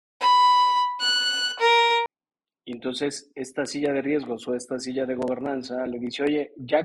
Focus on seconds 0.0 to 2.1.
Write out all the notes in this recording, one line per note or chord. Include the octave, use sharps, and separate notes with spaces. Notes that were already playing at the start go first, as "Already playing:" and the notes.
B5
F#6
A#4